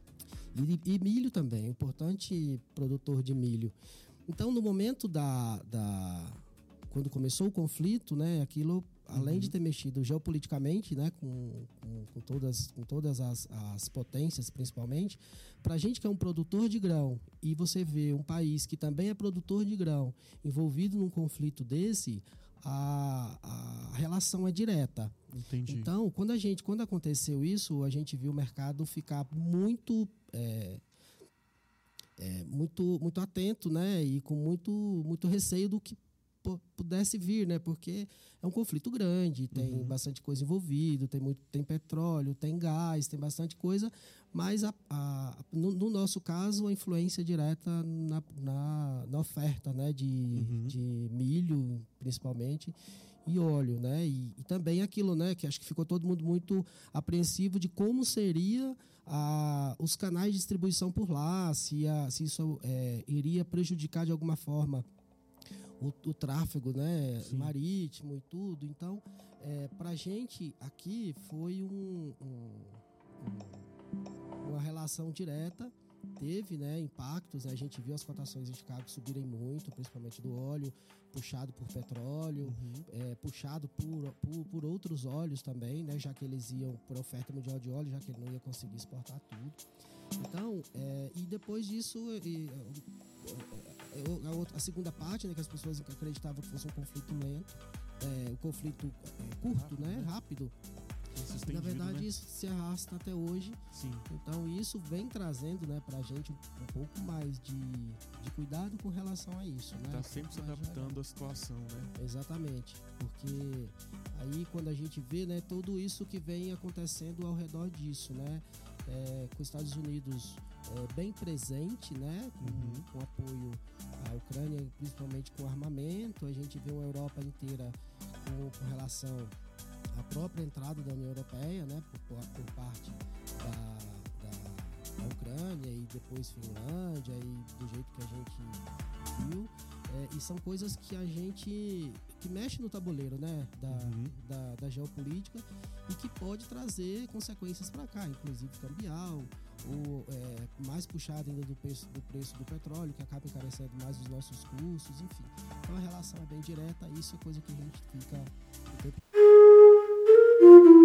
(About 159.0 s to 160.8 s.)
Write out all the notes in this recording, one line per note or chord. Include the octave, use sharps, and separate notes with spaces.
G#4
A4
A#4
F4
E4